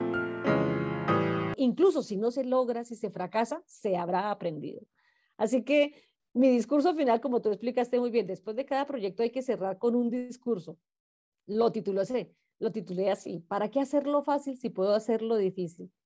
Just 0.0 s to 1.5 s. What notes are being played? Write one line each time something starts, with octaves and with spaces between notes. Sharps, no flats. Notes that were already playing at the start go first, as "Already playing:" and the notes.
Already playing: A#2 F3 A3 C4
F6
F2 C#3 E3 G#3 C#4
A2 E3 G3 D#6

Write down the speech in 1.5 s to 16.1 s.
Incluso si no se logra, si se fracasa, se habrá aprendido. Así que mi discurso final, como tú explicaste muy bien, después de cada proyecto hay que cerrar con un discurso. Lo titulé así, lo titulé así. ¿Para qué hacerlo fácil si puedo hacerlo difícil?